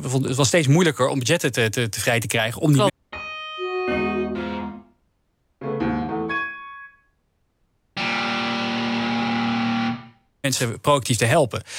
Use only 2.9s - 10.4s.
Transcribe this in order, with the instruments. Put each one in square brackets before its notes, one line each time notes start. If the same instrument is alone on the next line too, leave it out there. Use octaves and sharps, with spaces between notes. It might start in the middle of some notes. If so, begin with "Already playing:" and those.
[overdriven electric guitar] D#5 [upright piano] A#6
[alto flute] F#4
[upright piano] E2 G#3 F#7 [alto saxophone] D#4
[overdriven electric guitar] G#2 [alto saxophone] F4
[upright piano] C#3 A3 B3
D#2 G#2
E2 A3
C#6 G#6 D#7
[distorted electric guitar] A#2 G3